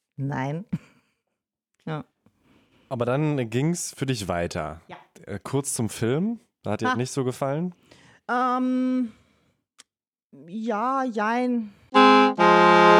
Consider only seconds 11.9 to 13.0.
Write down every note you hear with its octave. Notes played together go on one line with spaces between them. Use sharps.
G#3 C4
F3 G#3